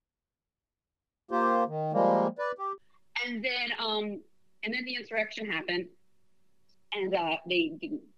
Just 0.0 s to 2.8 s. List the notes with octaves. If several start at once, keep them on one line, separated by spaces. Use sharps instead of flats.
A#3 F4 G4 C5
D#3
F3 G3 G#3 A#3
B4 D5
G4